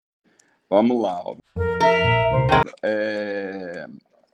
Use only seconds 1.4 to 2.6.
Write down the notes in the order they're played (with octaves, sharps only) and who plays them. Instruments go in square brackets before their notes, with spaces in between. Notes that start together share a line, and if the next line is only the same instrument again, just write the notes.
[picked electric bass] F2 [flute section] A#4
[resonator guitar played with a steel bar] A#4 [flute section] E5
[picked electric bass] A#1 A#2
[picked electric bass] C#2 C3 [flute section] C5
[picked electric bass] E1 B1 C4 [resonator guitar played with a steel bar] D#3 G#3 [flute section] A#4 C#5 G5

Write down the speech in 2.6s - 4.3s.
é...